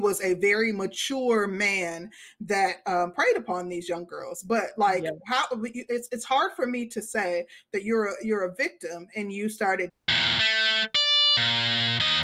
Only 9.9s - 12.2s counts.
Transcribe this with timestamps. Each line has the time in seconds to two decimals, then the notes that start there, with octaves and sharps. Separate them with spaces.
10.09 E2 A#2
10.39 A3
10.95 D5
11.37 A#2
12.00 D#2 D#5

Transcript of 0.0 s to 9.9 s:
was a very mature man that um, preyed upon these young girls. But like, yeah. how it's, it's hard for me to say that you're a, you're a victim and you started